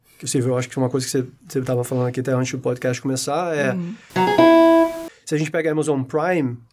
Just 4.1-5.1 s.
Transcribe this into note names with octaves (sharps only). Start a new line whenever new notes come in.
F#3
G#4
E4